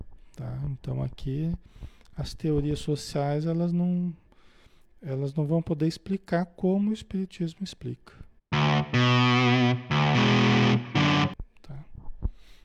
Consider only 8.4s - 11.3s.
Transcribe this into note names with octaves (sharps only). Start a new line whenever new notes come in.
D2
B2
D2
B2 G#3
F#2 D3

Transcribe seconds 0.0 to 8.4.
Tá? Então aqui as teorias sociais elas não, elas não vão poder explicar como o Espiritismo explica.